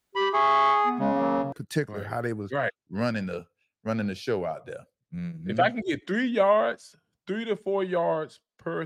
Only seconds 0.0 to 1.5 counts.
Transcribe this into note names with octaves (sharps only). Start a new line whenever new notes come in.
G4 B5
G#4 E5 C#6
B3
C#3 G#3
D#3 F#3 A#3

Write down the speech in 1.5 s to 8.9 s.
particular right. how they was right. running the running the show out there. Mm-hmm. If I can get three yards, three to four yards per